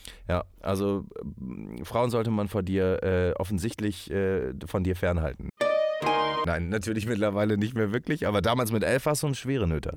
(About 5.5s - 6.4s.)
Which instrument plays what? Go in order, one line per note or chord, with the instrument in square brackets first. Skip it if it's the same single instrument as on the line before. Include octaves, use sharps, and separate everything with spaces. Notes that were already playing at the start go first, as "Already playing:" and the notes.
[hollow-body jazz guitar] D5 [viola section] D#5
[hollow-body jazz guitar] D2 G#5 [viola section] D#4 A#4 C6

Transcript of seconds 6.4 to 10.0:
Nein, natürlich mittlerweile nicht mehr wirklich, aber damals mit elf warst du ein schwere Nöter.